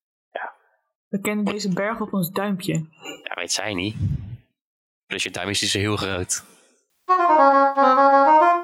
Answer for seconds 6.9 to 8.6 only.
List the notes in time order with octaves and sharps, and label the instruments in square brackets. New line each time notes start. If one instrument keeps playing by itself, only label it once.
[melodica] F#4
F4
D#4
C#4
C#4
C#4
C4
C#4
C#4
D#4
F4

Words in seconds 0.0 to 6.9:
We kennen deze berg op ons duimpje. Ja, weet zij niet. Plus je duim is niet zo heel groot.